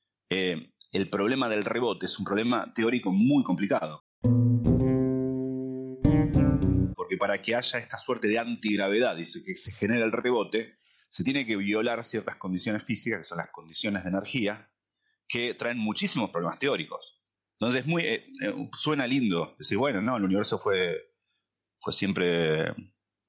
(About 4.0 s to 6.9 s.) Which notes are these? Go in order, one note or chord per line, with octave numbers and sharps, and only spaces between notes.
A#2 B3
D#1 A#1 E2 C3
C3
F1 A#1 D#3 D4
C2 F#2 D3 C4
B1 F#2